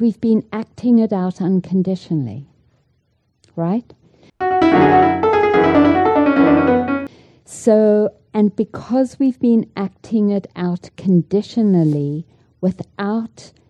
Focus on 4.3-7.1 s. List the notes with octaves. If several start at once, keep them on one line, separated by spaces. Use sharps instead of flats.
F#4
F#4
E4
F#2 D3 F#3 F#4
G#4
F#4
E4
A4
G#4
G#4
F#2 E3 G#4
E4
D4
E4
F#4
A4
D4
C#4
F#2 E3 C#4
D4
C#4
B3
C#4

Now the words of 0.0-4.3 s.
we've been acting it out unconditionally. Right?